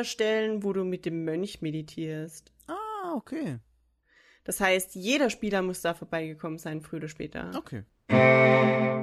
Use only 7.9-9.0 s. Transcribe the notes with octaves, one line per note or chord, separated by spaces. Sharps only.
C3 A3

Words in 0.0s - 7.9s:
Stellen, wo du mit dem Mönch meditierst. ah, okay. Das heißt, jeder Spieler muss da vorbeigekommen sein, früher oder später. Okay,